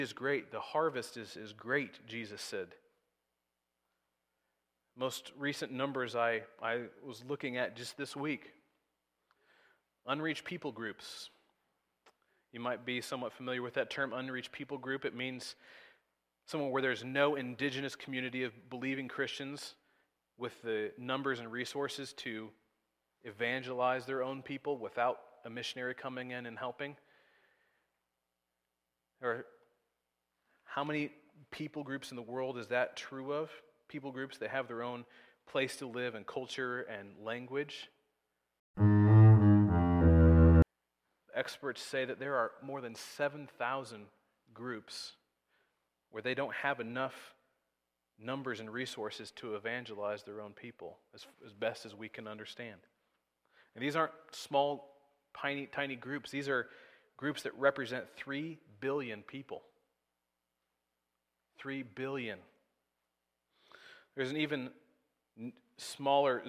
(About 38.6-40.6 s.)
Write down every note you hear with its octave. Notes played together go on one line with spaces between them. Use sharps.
G#2
A2
G#2
F2
E2